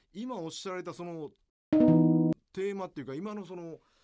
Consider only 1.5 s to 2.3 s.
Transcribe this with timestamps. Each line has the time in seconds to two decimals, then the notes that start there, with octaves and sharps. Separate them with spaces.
1.73 D#4
1.80 B3
1.88 E3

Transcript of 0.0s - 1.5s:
今おっしゃられたその